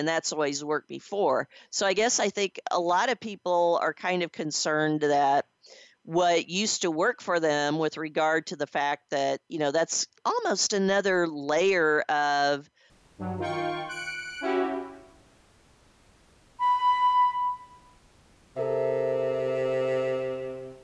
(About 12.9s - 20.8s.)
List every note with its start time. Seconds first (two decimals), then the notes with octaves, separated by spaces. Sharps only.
13.18 G2 F#3
13.38 D#3 F4 G5 C#6
13.88 F#6 C#7 D7
14.41 C#4 E4 F#4 G4
16.59 B5
18.56 C3 A4 A#4 E5